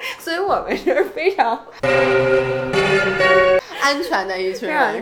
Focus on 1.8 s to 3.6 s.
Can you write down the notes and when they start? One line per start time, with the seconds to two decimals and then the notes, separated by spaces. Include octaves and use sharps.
1.83 B2
2.73 F#3
3.19 F#4 C#5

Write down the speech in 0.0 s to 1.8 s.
所以我们是非常